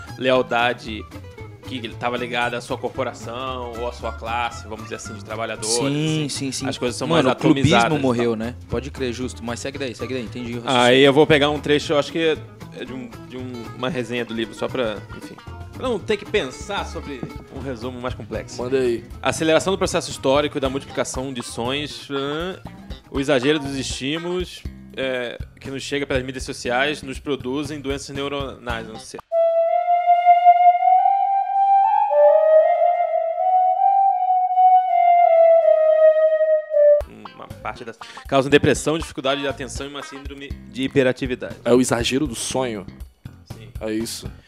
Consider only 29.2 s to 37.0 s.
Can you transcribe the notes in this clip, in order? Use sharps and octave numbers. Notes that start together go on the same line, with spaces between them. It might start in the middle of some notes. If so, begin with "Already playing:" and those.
E5
F5
F#5
G5
G5
A5
G#5
D5
D#5
E5
F5
E5
F5
F5
E5
F#5
G5
F#5
F#5
F5
E5
D#5
D5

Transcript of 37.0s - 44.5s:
uma parte das causam depressão, dificuldade de atenção e uma síndrome de hiperatividade. É o exagero do sonho. Sim. É isso.